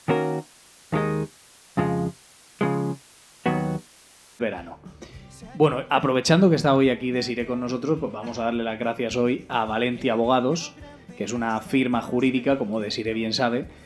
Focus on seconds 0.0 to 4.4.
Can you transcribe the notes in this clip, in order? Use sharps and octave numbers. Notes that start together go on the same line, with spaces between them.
D#3 A#3 C#4 F#4 A#4
D#2 D#3 G#3 D#4
F2 C#3 F3 G#3
C#3 F3 G#3
D#2 D#3 F#3 B3 F#4